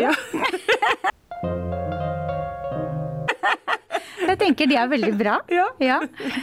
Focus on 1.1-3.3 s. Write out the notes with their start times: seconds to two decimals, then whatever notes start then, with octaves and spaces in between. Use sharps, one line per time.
1.31 F5
1.43 F2 C5 D#5
1.72 C#5 F5
1.86 D#3
1.92 F5
2.00 C5 D#5
2.29 C2 C#5 F5
2.64 C#5
2.71 C3 D#3 C5 D#5